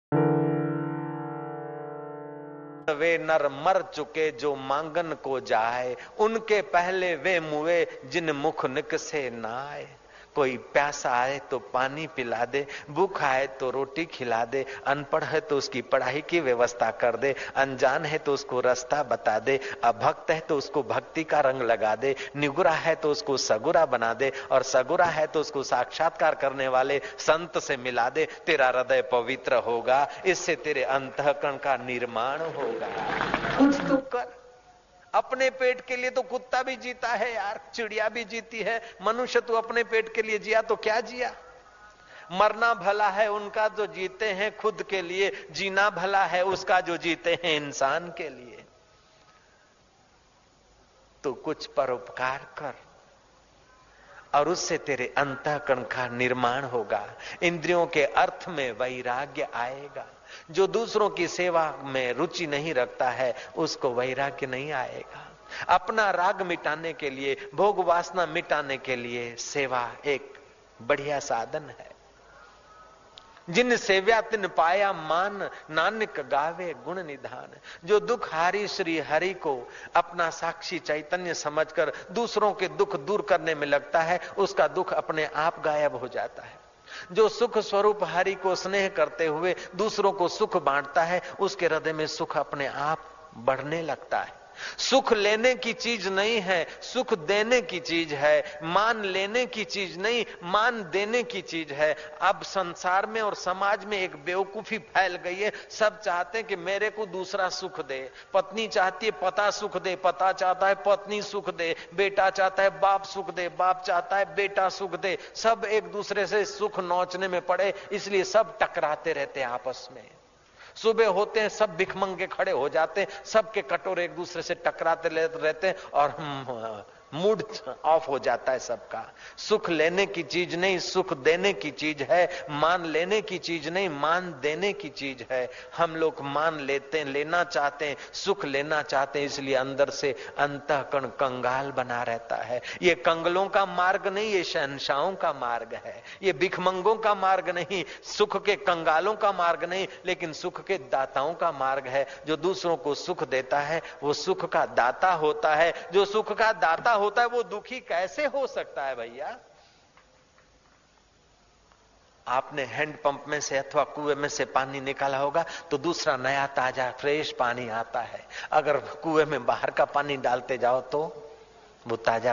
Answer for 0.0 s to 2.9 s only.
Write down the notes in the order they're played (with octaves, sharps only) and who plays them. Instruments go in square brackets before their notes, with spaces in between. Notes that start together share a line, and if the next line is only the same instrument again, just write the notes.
[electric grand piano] D3 E3 A#4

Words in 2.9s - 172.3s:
वे नर मर चुके जो मांगन को जाए, उनके पहले वे मुए जिन मुख निक से नाए। कोई प्यासा आए तो पानी पिला दे, भूख आए तो रोटी खिला दे, अनपढ़ है तो उसकी पढ़ाई की व्यवस्था कर दे, अनजान है तो उसको रास्ता बता दे, अभक्त है तो उसको भक्ति का रंग लगा दे, निगुरा है तो उसको सगुरा बना दे और सगुरा है तो उसको साक्षात्कार करने वाले संत से मिला दे, तेरा हृदय पवित्र होगा, इससे तेरे अंतकरण का निर्माण होगा। कुछ तो कर। अपने पेट के लिए तो कुत्ता भी जीता है यार, चिड़िया भी जीती है। मनुष्य तू अपने पेट के लिए जिया तो क्या जिया? मरना भला है उनका जो जीते हैं खुद के लिए, जीना भला है उसका जो जीते हैं इंसान के लिए। तो कुछ परोपकार कर, और उससे तेरे अंतकरण का निर्माण होगा। इंद्रियों के अर्थ में वैराग्य आएगा। जो दूसरों की सेवा में रुचि नहीं रखता है, उसको वैराग्य नहीं आएगा। अपना राग मिटाने के लिए, भोग वासना मिटाने के लिए सेवा एक बढ़िया साधन है। जिन सेव्या तिन पाया मान, नानक गावे गुण निधान। जो दुख हारी श्री हरि को अपना साक्षी चैतन्य समझकर दूसरों के दुख दूर करने में लगता है, उसका दुख अपने आप गायब हो जाता है। जो सुख स्वरूप हरि को स्नेह करते हुए दूसरों को सुख बांटता है, उसके हृदय में सुख अपने आप बढ़ने लगता है। सुख लेने की चीज़ नहीं है, सुख देने की चीज़ है, मान लेने की चीज़ नहीं, मान देने की चीज़ है। अब संसार में और समाज में एक बेवकूफ़ी फैल गई है। सब चाहते हैं कि मेरे को दूसरा सुख दे। पत्नी चाहती है, पता सुख दे। पता चाहता है, पत्नी सुख दे। बेटा चाहता है, बाप सुख दे। बाप चाहता है, बेटा सुख दे। सब एक दूसरे से सुख नोचने में पड़े, इसलिए सब टकराते रहते हैं आपस में। सुबह होते हैं, सब भिखमंगे खड़े हो जाते हैं, सबके कटोरे एक दूसरे से टकराते रहते हैं और मूड ऑफ़ हो जाता है सबका। सुख लेने की चीज़ नहीं, सुख देने की चीज़ है, मान लेने की चीज़ नहीं, मान देने की चीज़ है। हम लोग मान लेते हैं लेना चाहते हैं, सुख लेना चाहते हैं, इसलिए अंदर से अंतकण कंगाल बना रहता है। ये कंगलों का मार्ग नहीं, ये शहनशाहों का मार्ग है। ये भिखमंगों का मार्ग नहीं, सुख के कंगालों का मार्ग नहीं, लेकिन सुख के दाताओं का मार्ग है। जो दूसरों को सुख देता है, वो सुख का दाता होता है। जो सुख का दाता होता है वो दुखी कैसे हो सकता है भैया? आपने हैंडपंप में से अथवा कुएँ में से पानी निकाला होगा तो दूसरा नया ताज़ा, फ्रेश पानी आता है। अगर कुएँ में बाहर का पानी डालते जाओ तो वो ताज़ा